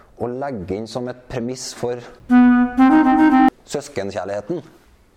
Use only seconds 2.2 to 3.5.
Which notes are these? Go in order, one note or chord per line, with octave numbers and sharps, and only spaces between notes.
B3
C4
D#4
C4
D#4
C4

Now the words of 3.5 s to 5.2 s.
søskenkjærligheten.